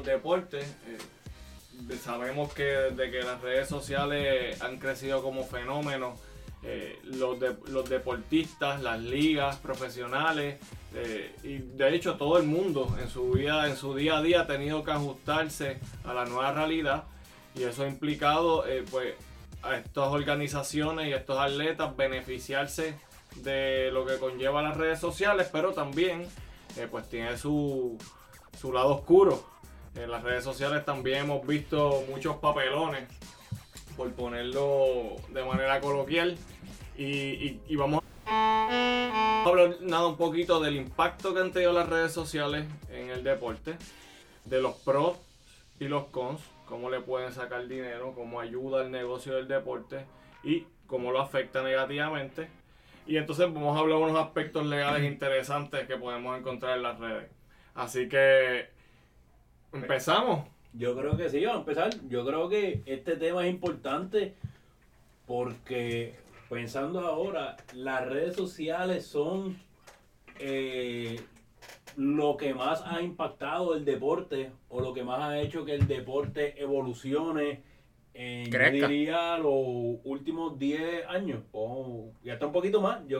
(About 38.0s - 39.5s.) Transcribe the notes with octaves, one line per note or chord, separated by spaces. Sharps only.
A3
B3
A3